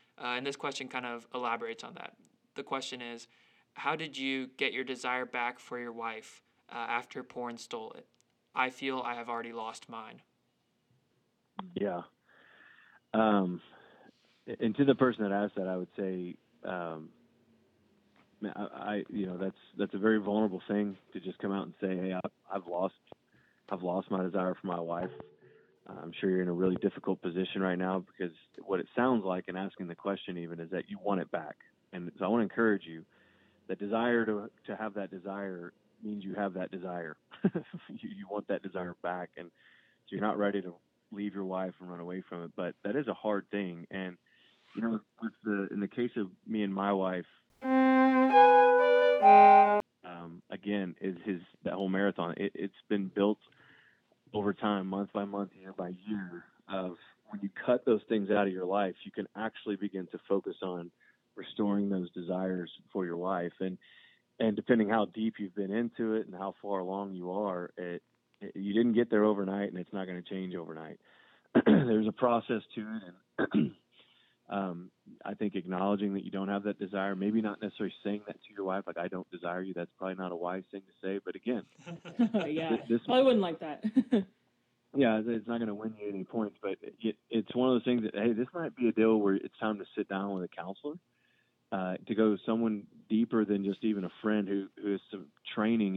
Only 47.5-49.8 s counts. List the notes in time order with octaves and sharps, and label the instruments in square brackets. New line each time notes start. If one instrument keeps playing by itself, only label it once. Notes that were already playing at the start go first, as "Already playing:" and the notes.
[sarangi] C4
[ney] B4 [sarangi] G#5
[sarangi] D5
[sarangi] G#3 [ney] G5